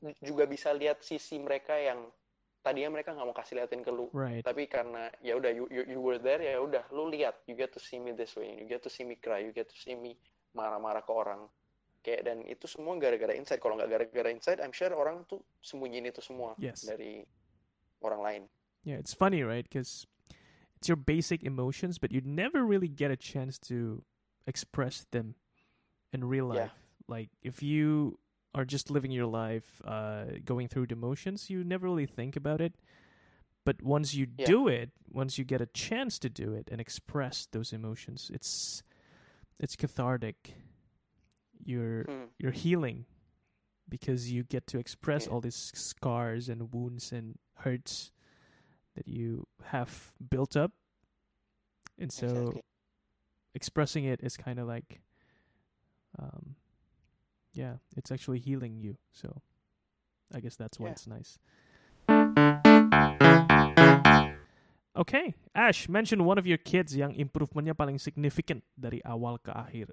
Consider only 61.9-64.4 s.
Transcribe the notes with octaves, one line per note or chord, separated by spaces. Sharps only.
A3 D4
D3
A3 D4
D2
C#3 E3
D2
C#3 E3
D2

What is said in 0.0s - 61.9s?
juga bisa lihat sisi mereka yang tadinya mereka nggak mau kasih liatin ke lu Right. tapi karena ya udah you, you, you were there ya udah lu lihat you get to see me this way you get to see me cry you get to see me marah-marah ke orang kayak dan itu semua gara-gara insight kalau nggak gara-gara insight I'm sure orang tuh sembunyiin itu semua Yes. dari orang lain Yeah, it's funny, right? Because it's your basic emotions, but you never really get a chance to express them in real Yeah. life. Like if you are just living your life, uh, going through the motions, you never really think about it. But once you Yeah. do it, once you get a chance to do it and express those emotions, it's it's cathartic. You're Hmm. you're healing because you get to express Yeah. all these scars and wounds and hurts that you have built up. And so Exactly. expressing it is kind of like um yeah, it's actually healing you. So I guess that's why Yeah. it's nice.